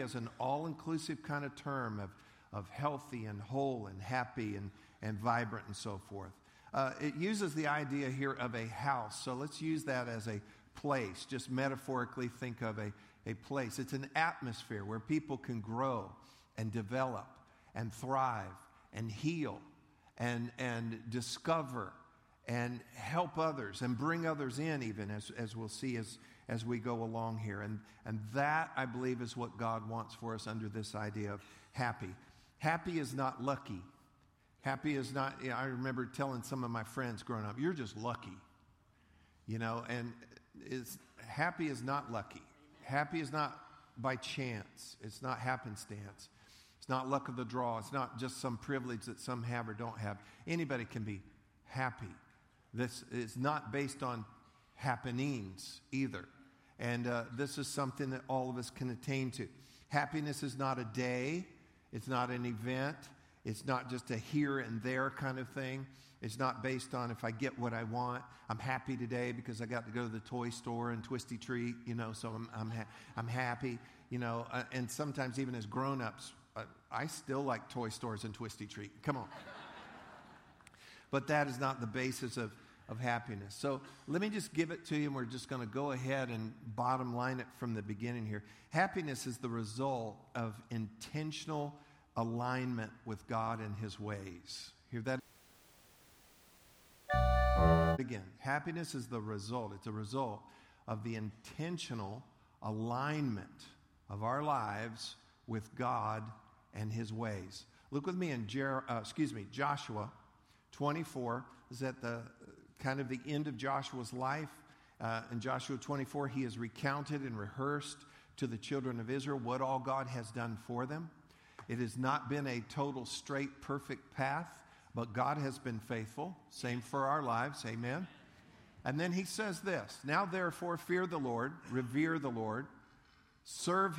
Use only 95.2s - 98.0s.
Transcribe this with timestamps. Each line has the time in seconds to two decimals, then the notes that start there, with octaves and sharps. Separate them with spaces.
97.10 B1 D5 F#5 A6
97.56 E2